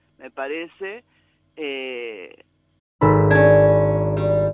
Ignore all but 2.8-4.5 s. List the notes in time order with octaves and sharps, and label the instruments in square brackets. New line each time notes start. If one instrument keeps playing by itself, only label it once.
[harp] G#1 A4 B5
[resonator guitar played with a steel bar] C#4 D4 [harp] G#6
[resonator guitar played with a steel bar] G3